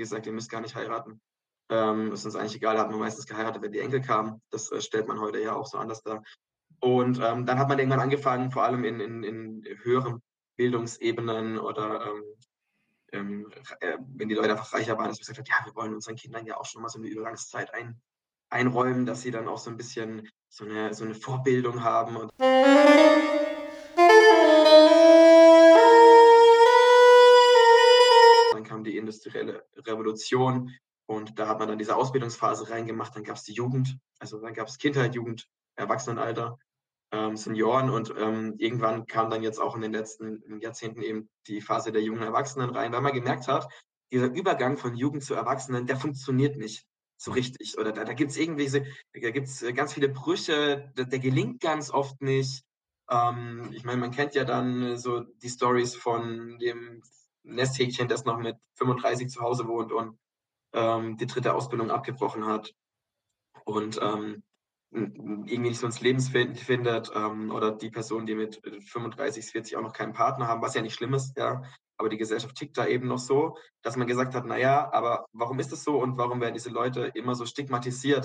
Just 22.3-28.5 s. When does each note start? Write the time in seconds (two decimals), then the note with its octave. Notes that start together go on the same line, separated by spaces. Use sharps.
22.41 C4
22.64 C#4
22.75 D4
22.86 D4
22.97 D#4
23.98 F4
24.09 A4
24.20 A4
24.31 E4
24.43 D#4
24.65 D#4
24.87 E4
25.76 A#4
26.66 B4
27.55 A#4
27.78 B4
28.00 B4
28.11 A#4
28.22 A#4
28.33 A#4